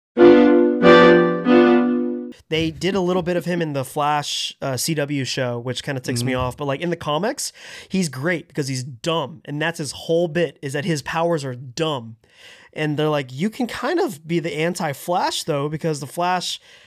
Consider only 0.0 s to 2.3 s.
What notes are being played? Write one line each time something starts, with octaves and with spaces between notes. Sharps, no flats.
B3 D4 F4
F3 B3 D4 G4 D5
B3 D4 F4